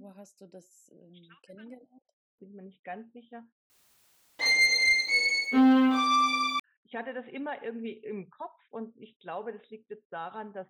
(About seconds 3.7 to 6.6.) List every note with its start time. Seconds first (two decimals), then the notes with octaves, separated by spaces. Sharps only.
4.42 C7
5.09 C#7
5.53 C4
5.94 D6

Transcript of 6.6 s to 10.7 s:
Ich hatte das immer irgendwie im Kopf und ich glaube, das liegt jetzt daran, dass